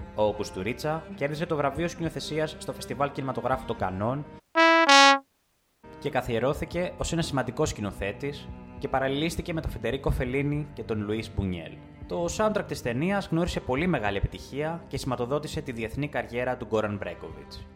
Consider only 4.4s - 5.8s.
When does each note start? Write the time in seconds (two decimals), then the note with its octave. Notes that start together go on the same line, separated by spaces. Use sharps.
4.56 E4
4.87 C#4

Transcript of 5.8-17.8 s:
και καθιερώθηκε ως ένας σημαντικός σκηνοθέτης και παραλληλίστηκε με τον Φεντερίκο Φελίνη και τον Λουίς Μπουνιέλ. Το soundtrack της ταινίας γνώρισε πολύ μεγάλη επιτυχία και σηματοδότησε τη διεθνή καριέρα του Γκόραν Μπρέγκοβιτς.